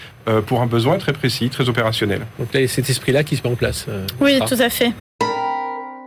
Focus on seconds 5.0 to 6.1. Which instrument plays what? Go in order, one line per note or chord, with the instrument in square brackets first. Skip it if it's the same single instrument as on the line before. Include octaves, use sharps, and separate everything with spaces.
[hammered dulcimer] C4 D4 G5 [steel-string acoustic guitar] A#4 [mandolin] B5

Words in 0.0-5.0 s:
euh, pour un besoin très précis, très opérationnel. Donc là, cet esprit-là qui se met en place. Euh, oui, tout à fait.